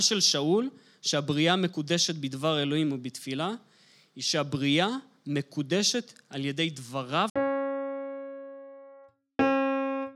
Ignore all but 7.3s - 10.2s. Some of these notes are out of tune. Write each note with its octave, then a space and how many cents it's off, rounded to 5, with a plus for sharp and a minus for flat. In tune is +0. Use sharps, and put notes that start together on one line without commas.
C#4 -20
C#4 -45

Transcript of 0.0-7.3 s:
של שאול, שהבריאה מקודשת בדבר אלוהים ובתפילה, היא שהבריאה מקודשת על ידי דבריו